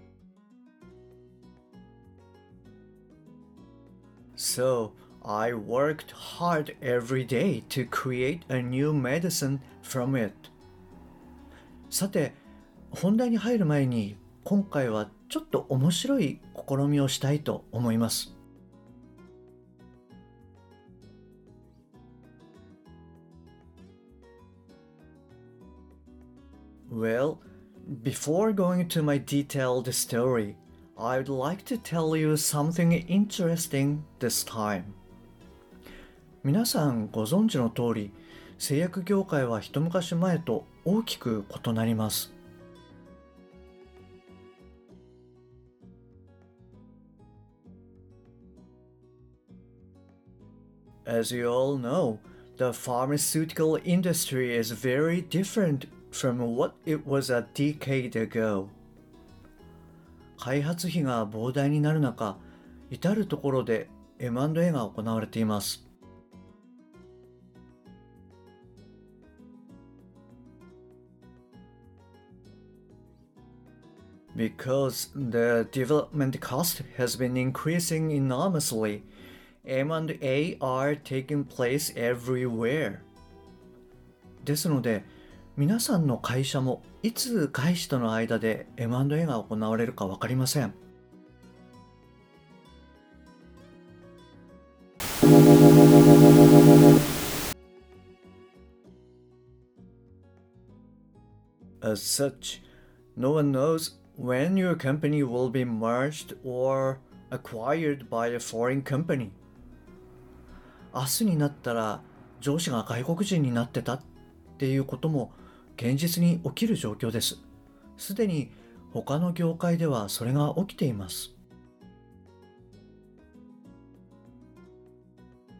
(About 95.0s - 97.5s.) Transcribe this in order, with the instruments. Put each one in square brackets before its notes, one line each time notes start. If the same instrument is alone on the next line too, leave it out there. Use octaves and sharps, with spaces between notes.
[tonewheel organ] D3 D#3 B3 D4 F4 G#4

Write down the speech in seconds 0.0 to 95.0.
So, I worked hard every day to create a new medicine from it. さて、本題に入る前に今回はちょっと面白い試みをしたいと思います。Well, before going to my detailed story, I'd like to tell you something interesting this time. 皆さんご存知の通り、製薬業界は一昔前と大きく異なります。As you all know, the pharmaceutical industry is very different from what it was a decade ago. 開発費が膨大になる中、至るところで M&A が行われています。Because the development cost has been increasing enormously, M&A are taking place everywhere. ですので、皆さんの会社もいつ外資との間で M&A が行われるかわかりません。